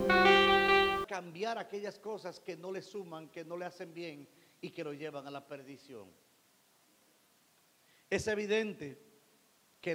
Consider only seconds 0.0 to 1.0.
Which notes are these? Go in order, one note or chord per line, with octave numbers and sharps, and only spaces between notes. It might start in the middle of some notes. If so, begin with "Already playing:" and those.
Already playing: G3 C4 F4
F#4
G4
G4
G4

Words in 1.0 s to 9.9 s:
cambiar aquellas cosas que no le suman, que no le hacen bien y que lo llevan a la perdición. Es evidente que